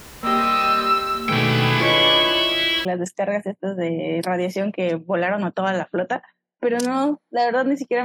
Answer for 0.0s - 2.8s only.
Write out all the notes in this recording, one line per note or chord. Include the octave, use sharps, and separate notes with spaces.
G3 A#3 C4 G4 D#5 E6
B2 D#3 A3 D4 E4 G#4 B4 G5
E4 F4 C#5 D#5 C#6